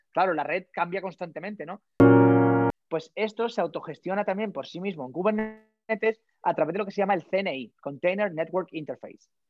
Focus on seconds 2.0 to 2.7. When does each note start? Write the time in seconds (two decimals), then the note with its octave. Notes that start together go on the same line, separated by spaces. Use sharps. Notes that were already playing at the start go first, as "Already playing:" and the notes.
Already playing: A#2 F#3 A#3 C#4